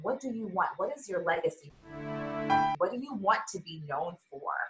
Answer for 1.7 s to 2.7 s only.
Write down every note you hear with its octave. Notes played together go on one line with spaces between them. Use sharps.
D3 A3 E4
G5 B5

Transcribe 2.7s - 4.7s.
What do you want to be known for?